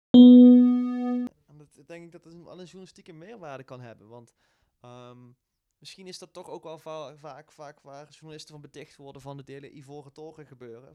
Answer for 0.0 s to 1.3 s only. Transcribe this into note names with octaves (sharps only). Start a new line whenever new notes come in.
B3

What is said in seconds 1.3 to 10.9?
En dat denk ik dat het wel een journalistieke meerwaarde kan hebben. Want ehm, misschien is dat toch ook wel va- vaak, vaak waar journalisten van beticht worden van het hele Ivoren Toren gebeuren.